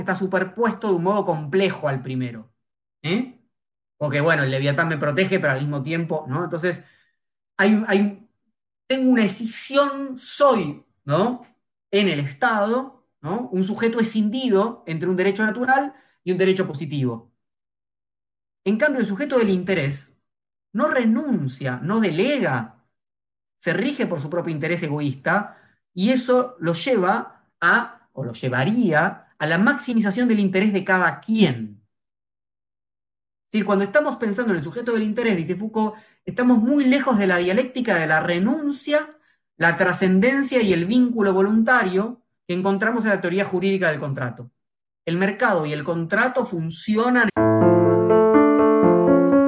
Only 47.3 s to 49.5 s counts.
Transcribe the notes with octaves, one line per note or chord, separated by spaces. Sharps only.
A2
F3
A3
A3
D4
A3
F3
C#4
C#4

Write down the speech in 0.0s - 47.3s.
está superpuesto de un modo complejo al primero. ¿eh? Porque, bueno, el leviatán me protege, pero al mismo tiempo, ¿no? Entonces, hay, hay, tengo una decisión, soy, ¿no? En el Estado, ¿no? Un sujeto escindido entre un derecho natural y un derecho positivo. En cambio, el sujeto del interés no renuncia, no delega se rige por su propio interés egoísta y eso lo lleva a, o lo llevaría a la maximización del interés de cada quien. Es decir, cuando estamos pensando en el sujeto del interés, dice Foucault, estamos muy lejos de la dialéctica de la renuncia, la trascendencia y el vínculo voluntario que encontramos en la teoría jurídica del contrato. El mercado y el contrato funcionan